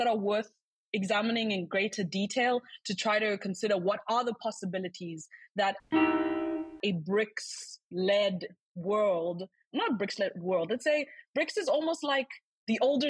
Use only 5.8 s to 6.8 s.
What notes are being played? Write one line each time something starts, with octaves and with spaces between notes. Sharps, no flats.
D#4 E4 G4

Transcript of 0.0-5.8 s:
that are worth examining in greater detail to try to consider what are the possibilities that